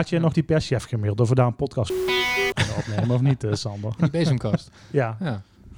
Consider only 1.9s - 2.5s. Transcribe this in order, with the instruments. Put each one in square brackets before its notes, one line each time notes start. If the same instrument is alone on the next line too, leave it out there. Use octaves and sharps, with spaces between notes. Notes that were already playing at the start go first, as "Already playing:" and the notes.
Already playing: [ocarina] F#4
[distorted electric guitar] B3
[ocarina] G4